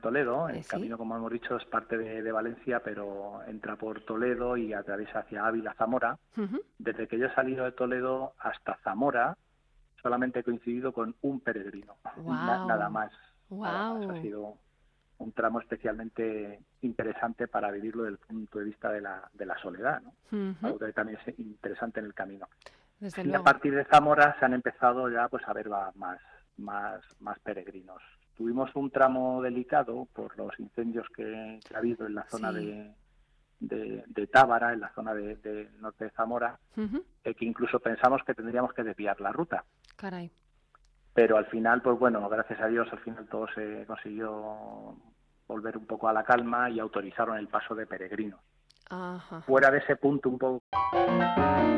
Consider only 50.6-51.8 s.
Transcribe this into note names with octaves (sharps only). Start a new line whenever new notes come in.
G5 B5 C#6
F4 C5 C#5 F#5 G5
F3 A#3 C5 C#5
F5 A5 E6 G6 A#6
F#2 C#3 F#3 D4 F#4 D#6
A#3 D4 D#4 F4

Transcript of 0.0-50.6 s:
Toledo, el camino, como hemos dicho, es parte de, Valencia, pero entra por Toledo y atraviesa hacia Ávila, Zamora. Desde que yo he salido de Toledo hasta Zamora, solamente he coincidido con un peregrino, nada más. Wow. Ha sido un tramo especialmente interesante para vivirlo desde el punto de vista de la, de la soledad, ¿no? Algo que también es interesante en el camino. y a partir de Zamora se han empezado ya pues a ver más, más, más peregrinos. Tuvimos un tramo delicado por los incendios que, ha habido en la zona de, de, Tábara, en la zona de, norte de Zamora, eh, que incluso pensamos que tendríamos que desviar la ruta. Caray pero al final, pues bueno, gracias a Dios, al final todo se consiguió volver un poco a la calma y autorizaron el paso de peregrinos. Fuera de ese punto un poco